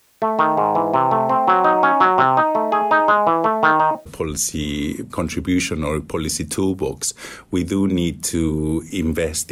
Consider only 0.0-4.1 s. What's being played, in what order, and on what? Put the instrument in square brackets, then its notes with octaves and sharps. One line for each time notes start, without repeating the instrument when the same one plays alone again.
[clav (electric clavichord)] A3
D#3
G#2
E3
C3
A3
C4
F#3
D#4
C#4
F#3
C3
D#4
A3
G#4
D#4
G#3
E3
A3
D#3
D#4